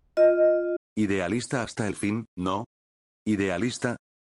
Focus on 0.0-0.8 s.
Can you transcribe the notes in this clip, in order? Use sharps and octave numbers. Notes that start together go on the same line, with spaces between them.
F4 D#5